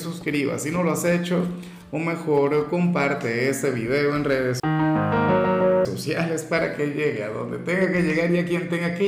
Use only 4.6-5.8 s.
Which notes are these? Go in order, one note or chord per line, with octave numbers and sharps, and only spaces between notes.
D#3
D#4
G#2
A#3
F#3
F#3
F#3